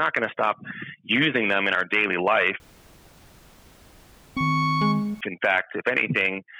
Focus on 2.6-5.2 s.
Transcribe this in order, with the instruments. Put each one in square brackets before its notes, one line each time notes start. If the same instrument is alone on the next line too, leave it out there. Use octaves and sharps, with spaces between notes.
[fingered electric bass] D#3 C4 [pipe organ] C#6
[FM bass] G#3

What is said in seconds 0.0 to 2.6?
not going to stop using them in our daily life.